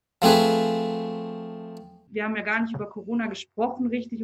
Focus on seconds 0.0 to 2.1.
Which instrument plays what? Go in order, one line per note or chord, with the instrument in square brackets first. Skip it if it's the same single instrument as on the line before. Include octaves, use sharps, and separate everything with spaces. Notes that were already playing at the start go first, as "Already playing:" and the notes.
[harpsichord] F3 A3 C4 G#4 B4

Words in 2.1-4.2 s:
wir haben ja gar nicht über Corona gesprochen richtig